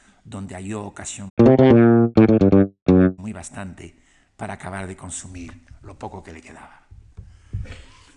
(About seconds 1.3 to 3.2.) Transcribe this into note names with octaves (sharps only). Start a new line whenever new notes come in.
A#2
C3
C3
A#2
A2
A2
G2
G2
F#2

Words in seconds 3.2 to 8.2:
muy bastante para acabar de consumir lo poco que le quedaba.